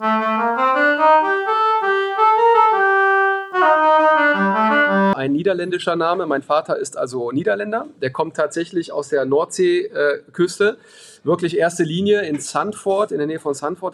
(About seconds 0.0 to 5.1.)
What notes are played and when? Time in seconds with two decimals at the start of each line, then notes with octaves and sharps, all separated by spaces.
0.02 A3
0.20 A3
0.38 A#3
0.57 C4
0.75 D4
0.99 D#4
1.23 G4
1.47 A4
1.82 G4
2.18 A4
2.37 A#4
2.54 A4
2.73 G4
3.54 F#4
3.62 D#4
3.81 D#4
3.99 D#4
4.17 D4
4.34 G3
4.53 A3
4.70 D4
4.88 G3